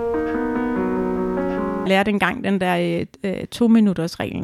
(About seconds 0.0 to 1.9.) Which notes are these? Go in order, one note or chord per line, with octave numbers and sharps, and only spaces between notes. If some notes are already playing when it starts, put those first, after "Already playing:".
Already playing: A#3
D#4
B3
B3
F#3
F#3
F#3
C#4
G#3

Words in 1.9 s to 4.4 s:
lærte engang den der øh, to-minutters-reglen.